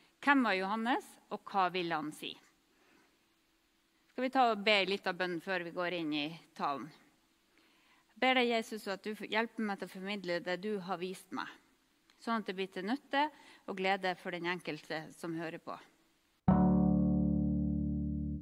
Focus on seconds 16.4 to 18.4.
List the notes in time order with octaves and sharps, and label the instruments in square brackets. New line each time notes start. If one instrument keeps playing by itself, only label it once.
[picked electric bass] D2 F#3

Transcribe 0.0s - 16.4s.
'Hvem var Johannes, og hva ville han si?' Skal vi ta og be litt av bønn før vi går inn i talen? Jeg ber deg, Jesus, at du hjelper meg til å formidle det du har vist meg, sånn at det blir til nytte og glede for den enkelte som hører på.